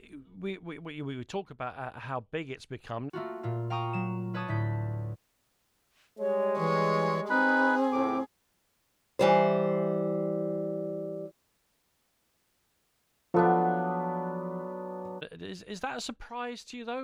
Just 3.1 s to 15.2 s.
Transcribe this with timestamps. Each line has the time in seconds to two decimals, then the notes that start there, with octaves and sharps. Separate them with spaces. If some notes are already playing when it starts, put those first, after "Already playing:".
3.13 A3 A#3 F4 F#4
3.43 A#2 F4
3.70 F5 G5 A#5 C#6 D#6
3.93 F#3 E7
4.34 F4 B4 C#5 A5 C#6 D#6
4.48 D2 A2 G6 B6
6.19 G3 G#3 C#5
6.59 E3 C#5
7.30 C4 D#4 G#4 B4 B5
7.92 C#2 A2 D6
9.19 E3 G3 C5
13.34 F3 F#3 B3 D4 F4 A4